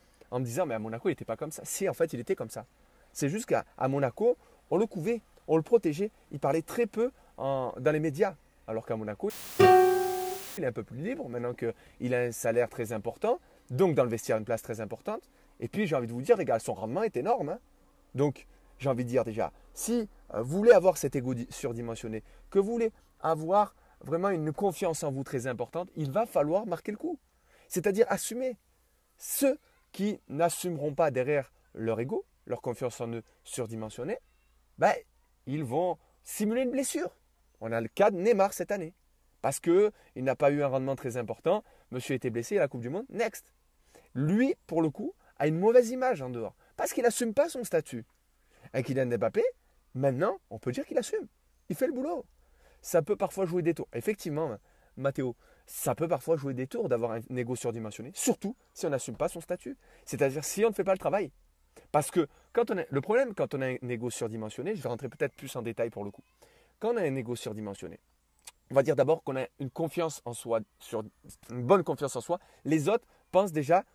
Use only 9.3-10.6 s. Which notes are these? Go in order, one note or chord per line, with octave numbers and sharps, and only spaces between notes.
F#4 G4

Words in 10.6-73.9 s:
il est un peu plus libre maintenant qu'il a un salaire très important. Donc, dans le vestiaire, une place très importante. Et puis, j'ai envie de vous dire, les son rendement est énorme. Hein. Donc, j'ai envie de dire déjà, si euh, vous voulez avoir cet ego surdimensionné, que vous voulez avoir vraiment une confiance en vous très importante, il va falloir marquer le coup. C'est-à-dire assumer. Ceux qui n'assumeront pas derrière leur ego, leur confiance en eux surdimensionnée, ben, ils vont simuler une blessure. On a le cas de Neymar cette année. Parce qu'il n'a pas eu un rendement très important, monsieur était blessé à la Coupe du Monde, next. Lui, pour le coup, a une mauvaise image en dehors. Parce qu'il n'assume pas son statut. Un Kylian Mbappé, Maintenant, on peut dire qu'il assume. Il fait le boulot. Ça peut parfois jouer des tours. Effectivement, Mathéo, ça peut parfois jouer des tours d'avoir un ego surdimensionné, surtout si on n'assume pas son statut. C'est-à-dire si on ne fait pas le travail. Parce que quand on a, le problème quand on a un ego surdimensionné, je vais rentrer peut-être plus en détail pour le coup. Quand on a un ego surdimensionné, on va dire d'abord qu'on a une confiance en soi, une bonne confiance en soi. Les autres pensent déjà